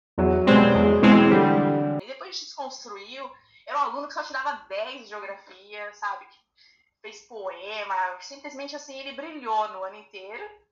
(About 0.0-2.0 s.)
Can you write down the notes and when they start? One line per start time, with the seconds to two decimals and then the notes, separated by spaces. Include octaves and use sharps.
0.18 E2 F#3
0.46 B2 G3 G#3 C4
0.74 E2 G#3
1.02 B2 E3 G#3 C4
1.31 D3 G3